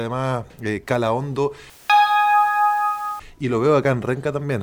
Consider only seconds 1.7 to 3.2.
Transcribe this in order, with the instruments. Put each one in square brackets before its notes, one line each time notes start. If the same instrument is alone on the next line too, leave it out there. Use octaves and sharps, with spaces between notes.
[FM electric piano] G#5 D#6